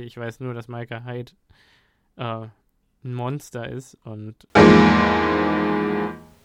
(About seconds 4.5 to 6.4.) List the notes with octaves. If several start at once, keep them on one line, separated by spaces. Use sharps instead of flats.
E2 G#2 F3 G#3 A#3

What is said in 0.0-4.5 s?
Ich weiß nur, dass Micah Hyde äh, ein Monster ist und